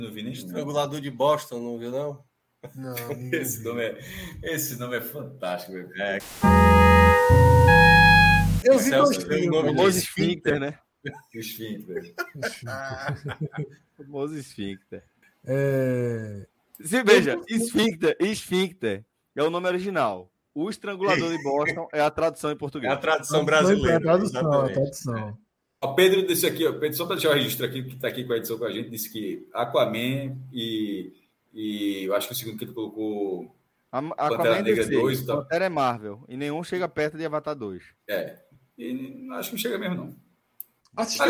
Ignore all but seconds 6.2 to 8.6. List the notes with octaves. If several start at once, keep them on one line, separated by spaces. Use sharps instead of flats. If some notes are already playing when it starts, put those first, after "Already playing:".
E2 F#3 G#3 G#4 B4 A#5
F2 A#2 C#3
G1 E3 G#5